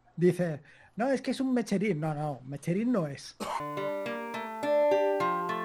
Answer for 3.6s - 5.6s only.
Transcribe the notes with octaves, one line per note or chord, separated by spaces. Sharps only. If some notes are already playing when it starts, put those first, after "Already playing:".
Already playing: D3
G3
A#3
A3
D4
G4
F3
A3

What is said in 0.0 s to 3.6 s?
dice, no, es que es un mecherín. No, no, mecherín no es.